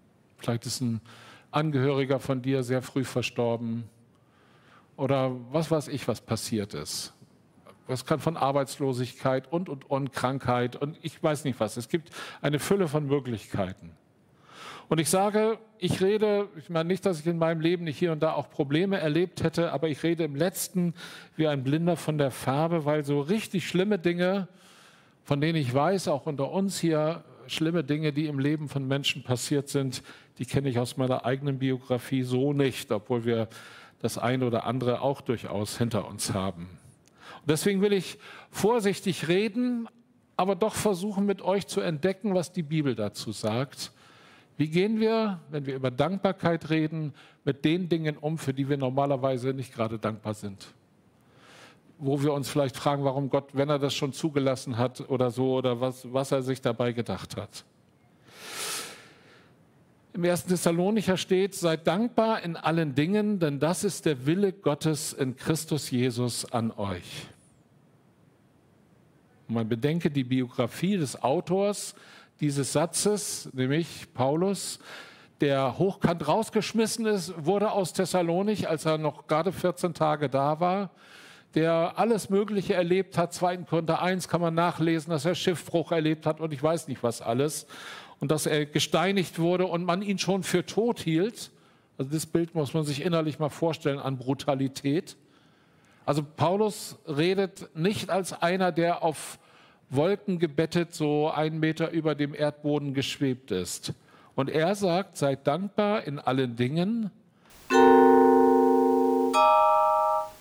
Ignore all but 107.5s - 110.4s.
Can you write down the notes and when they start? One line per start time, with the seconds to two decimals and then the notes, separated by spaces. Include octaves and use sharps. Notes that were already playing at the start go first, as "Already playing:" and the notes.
107.70 C4 F#4 A4 A#4 G5 A#5
109.34 D#5 G#5 A#5 D6 E6